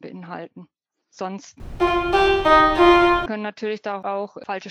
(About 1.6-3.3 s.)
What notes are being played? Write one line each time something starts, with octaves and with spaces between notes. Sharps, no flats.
F4
G4
D#4
F4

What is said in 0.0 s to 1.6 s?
beinhalten. Sonst